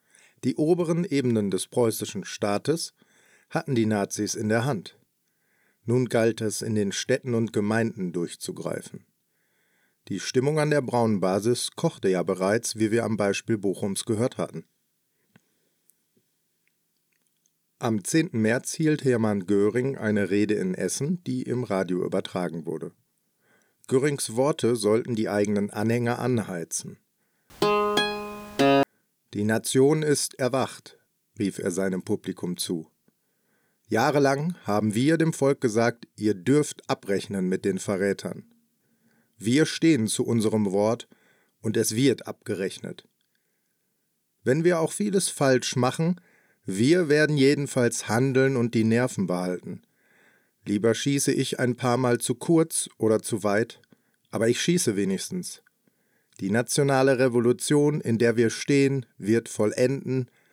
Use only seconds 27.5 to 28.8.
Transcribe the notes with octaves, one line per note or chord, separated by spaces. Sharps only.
G#3
G#5
C#3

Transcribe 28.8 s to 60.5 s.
Die Nation ist erwacht, rief er seinem Publikum zu. Jahrelang haben wir dem Volk gesagt, ihr dürft abrechnen mit den Verrätern. Wir stehen zu unserem Wort und es wird abgerechnet. Wenn wir auch vieles falsch machen, wir werden jedenfalls handeln und die Nerven behalten. Lieber schieße ich ein paar Mal zu kurz oder zu weit, aber ich schieße wenigstens. Die nationale Revolution, in der wir stehen, wird vollenden,